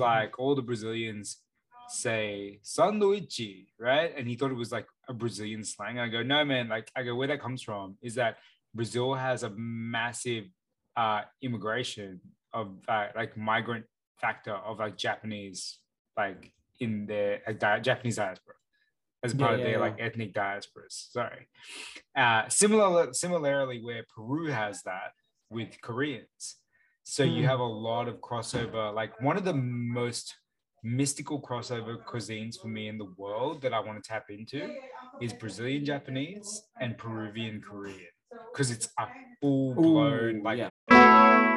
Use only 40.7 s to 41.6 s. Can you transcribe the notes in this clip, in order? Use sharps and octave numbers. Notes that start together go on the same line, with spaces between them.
A3 B3 E4 F#4 C#5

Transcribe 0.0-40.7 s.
like, all the Brazilians say sanduichi, right? And he thought it was like a Brazilian slang. I go, no, man. Like I go, where that comes from is that Brazil has a massive uh, immigration of uh, like migrant factor of like Japanese, like in their like, di- Japanese diaspora as Yeah, part of their yeah. like ethnic diasporas. Sorry. Uh, similar, similarly, where Peru has that with Koreans. So you Hmm. have a lot of crossover. Like one of the most mystical crossover cuisines for me in the world that I want to tap into is Brazilian Japanese and Peruvian Korean because it's a full blown Ooh, like yeah.